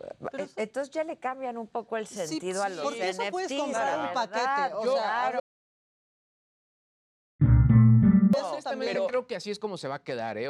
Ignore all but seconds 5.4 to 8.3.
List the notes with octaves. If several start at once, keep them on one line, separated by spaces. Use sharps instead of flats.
C2 A#2 D3
A#2 A3
F#3 G3 A3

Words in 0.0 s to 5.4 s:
eh, entonces ya le cambian un poco el sentido a los porque eso puedes NFTs, comprar un paquete, o Yo a claro.